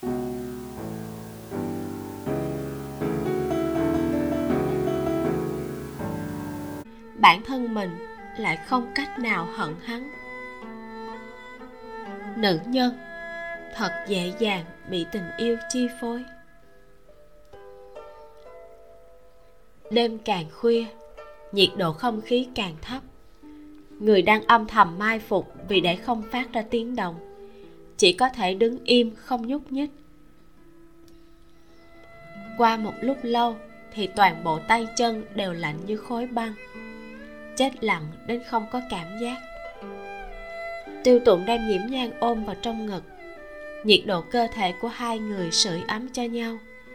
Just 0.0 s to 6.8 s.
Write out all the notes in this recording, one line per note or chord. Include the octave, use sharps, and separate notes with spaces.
C#2 B2 F#4
A1 A2 E3
G1 G2 E3 G4
C#2 C#3 E3
D2 C#3 E3
F#4
E4
E1 E2 D3 E4
E4
D4
E4
C#2 C#3 E3 F#4
F#4
E4
E4
D2 C#3 E3 F#4
A1 G2 D3